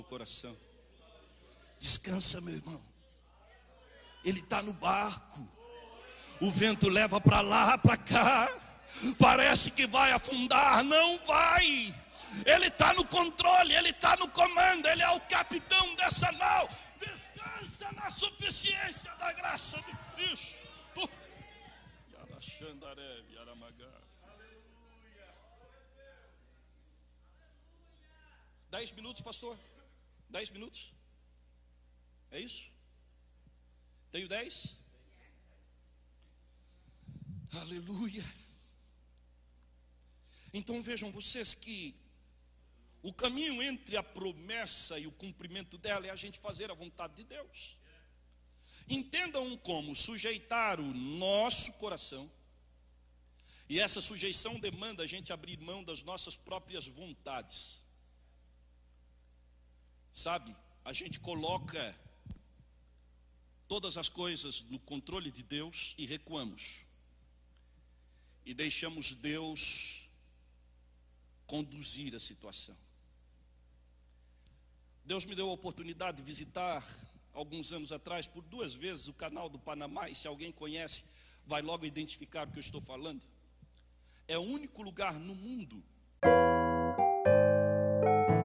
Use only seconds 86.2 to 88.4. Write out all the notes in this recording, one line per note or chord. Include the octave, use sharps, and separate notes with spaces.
E2 E4 B4 C#5 F5 B5
G4 F5 G5
G#2 D#3 C5 D5
A4 F#5
A2 D3 E3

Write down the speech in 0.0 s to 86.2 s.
coração. Descansa, meu irmão. Ele está no barco. O vento leva para lá, para cá. Parece que vai afundar, não vai. Ele está no controle, ele está no comando, ele é o capitão dessa nau. Descansa na suficiência da graça de Cristo. Yarachandaré, Yaramagá. Dez minutos, pastor? Dez minutos? É isso? Tenho dez? Aleluia. Então vejam vocês que o caminho entre a promessa e o cumprimento dela é a gente fazer a vontade de Deus. Entendam como sujeitar o nosso coração, e essa sujeição demanda a gente abrir mão das nossas próprias vontades. Sabe, a gente coloca todas as coisas no controle de Deus e recuamos. E deixamos Deus conduzir a situação. Deus me deu a oportunidade de visitar alguns anos atrás por duas vezes o canal do Panamá, e se alguém conhece, vai logo identificar o que eu estou falando. É o único lugar no mundo